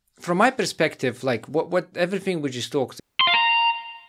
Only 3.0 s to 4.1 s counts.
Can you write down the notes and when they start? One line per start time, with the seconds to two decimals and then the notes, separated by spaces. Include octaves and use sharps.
3.21 C6
3.27 F5
3.34 A#5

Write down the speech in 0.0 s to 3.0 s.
from my perspective, like what, what everything we just talked